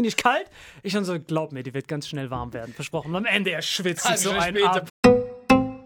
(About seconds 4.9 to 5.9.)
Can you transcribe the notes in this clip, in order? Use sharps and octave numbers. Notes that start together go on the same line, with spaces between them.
B3
C4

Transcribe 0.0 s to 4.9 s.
nicht kalt? Ich dann so, glaub mir, die wird ganz schnell warm werden. Versprochen. Und am Ende, er schwitzt sich so ein später, ab.